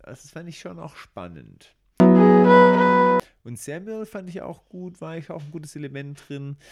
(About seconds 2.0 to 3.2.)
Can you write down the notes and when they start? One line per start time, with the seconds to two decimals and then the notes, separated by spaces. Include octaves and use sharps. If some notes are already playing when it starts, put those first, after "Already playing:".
Already playing: F#3 B3 E4
2.17 G#4
2.48 B4
2.78 B4